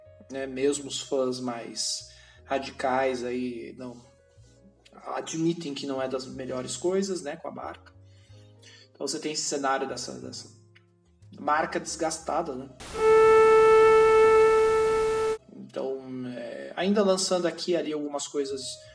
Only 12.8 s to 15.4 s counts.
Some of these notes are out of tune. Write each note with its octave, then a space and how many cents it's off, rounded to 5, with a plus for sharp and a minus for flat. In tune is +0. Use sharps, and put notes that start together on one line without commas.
A4 +5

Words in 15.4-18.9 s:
Então é, ainda lançando aqui ali algumas coisas